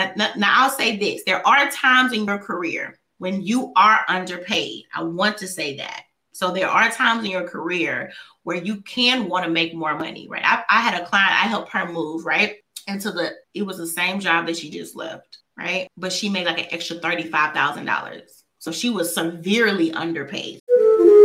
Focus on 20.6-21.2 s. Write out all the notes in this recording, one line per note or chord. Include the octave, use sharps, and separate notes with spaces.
B4
A4
F4
G#4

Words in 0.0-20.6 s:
Now, now I'll say this: there are times in your career when you are underpaid. I want to say that. So there are times in your career where you can want to make more money, right? I, I had a client, I helped her move, right? Into the, it was the same job that she just left, right? But she made like an extra $35,000 so she was severely underpaid.